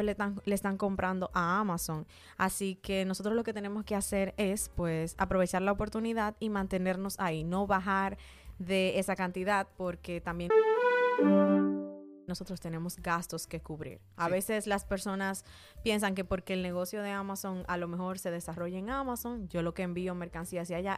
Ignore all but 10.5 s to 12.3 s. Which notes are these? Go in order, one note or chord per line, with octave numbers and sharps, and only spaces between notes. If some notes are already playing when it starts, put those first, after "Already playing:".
Already playing: A4
B4
G3 D4